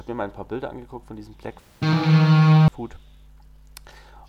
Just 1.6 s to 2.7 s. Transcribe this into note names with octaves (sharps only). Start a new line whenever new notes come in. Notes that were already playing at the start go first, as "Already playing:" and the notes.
D#3
E3
D#3